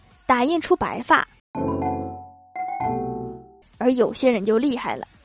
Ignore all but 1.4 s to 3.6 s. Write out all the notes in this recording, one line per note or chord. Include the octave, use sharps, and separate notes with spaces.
F#1 F#2 E3 A3 C4 A5
B5
F#5 A5
F#5
G5
C2 B2 F#3 A3 F#5 A5